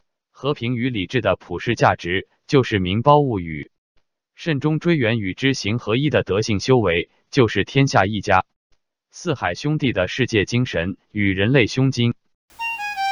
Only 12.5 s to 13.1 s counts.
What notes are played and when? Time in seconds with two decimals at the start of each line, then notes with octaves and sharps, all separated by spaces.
12.59 A#5
12.78 G#5
12.96 G5